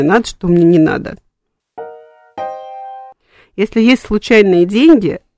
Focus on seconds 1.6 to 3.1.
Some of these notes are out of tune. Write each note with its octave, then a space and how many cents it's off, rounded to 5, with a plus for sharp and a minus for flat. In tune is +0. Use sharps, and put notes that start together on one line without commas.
A#4 +0 D#5 +0 F#5 -5
C5 +0 D#5 -5 G5 -5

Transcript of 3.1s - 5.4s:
Если есть случайные деньги,